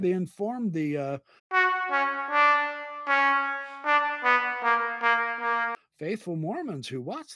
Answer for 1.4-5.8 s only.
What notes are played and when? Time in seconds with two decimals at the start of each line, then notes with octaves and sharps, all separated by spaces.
1.53 F#4
1.91 C#4
2.31 D4
3.08 C#4
3.86 D4
4.24 B3
4.63 A#3
5.03 A#3
5.41 A#3